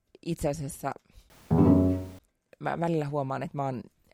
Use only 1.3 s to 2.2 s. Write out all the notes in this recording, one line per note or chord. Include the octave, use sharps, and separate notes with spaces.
E2
G2
F#2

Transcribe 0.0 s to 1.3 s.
itse asiassa,